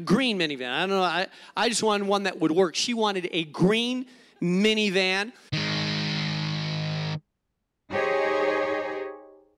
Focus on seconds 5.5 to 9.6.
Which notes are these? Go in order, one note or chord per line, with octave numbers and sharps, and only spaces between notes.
D#3 G#3
D#4 G4 G#4 C5 C#5 D#5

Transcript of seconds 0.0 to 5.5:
green minivan. I don't know. I, I just wanted one that would work. She wanted a green minivan